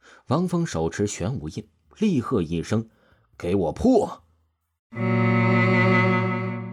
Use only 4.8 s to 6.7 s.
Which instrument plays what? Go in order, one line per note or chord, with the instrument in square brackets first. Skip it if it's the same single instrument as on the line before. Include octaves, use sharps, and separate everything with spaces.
[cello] A#2 F#3